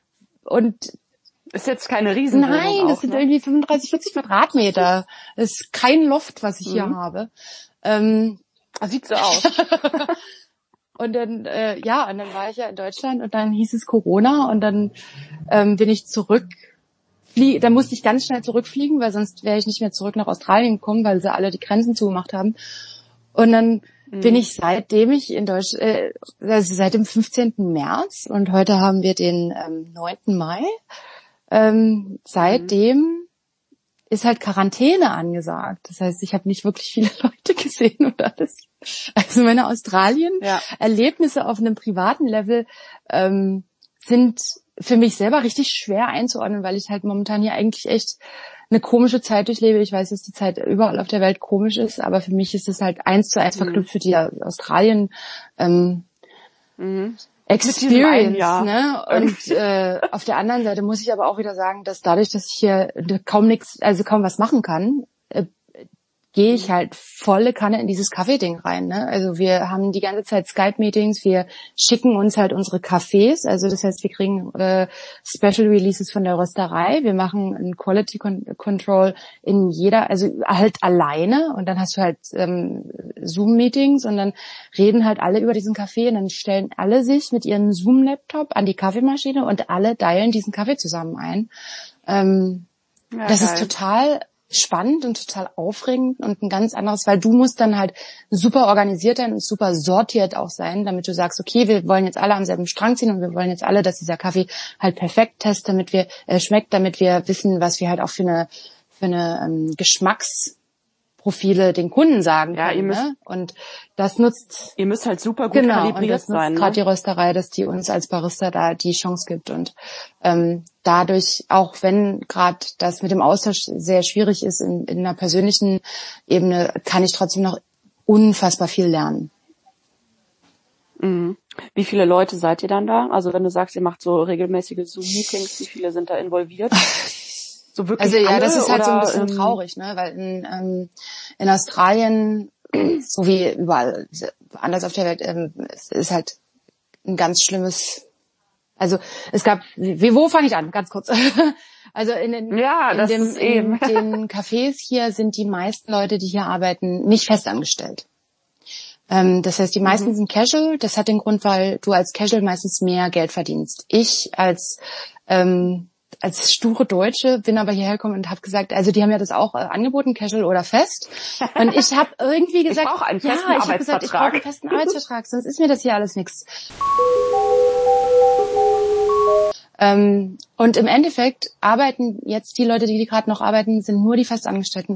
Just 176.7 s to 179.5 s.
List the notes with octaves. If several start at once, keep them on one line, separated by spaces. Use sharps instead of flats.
C#6
B4
G#4
G5
B4
B4
G5
B4
G5
G#4
G5
G#4
G#4
C#6
D#5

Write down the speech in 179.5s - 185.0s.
Ähm, und im Endeffekt arbeiten jetzt die Leute, die, die gerade noch arbeiten, sind nur die Festangestellten.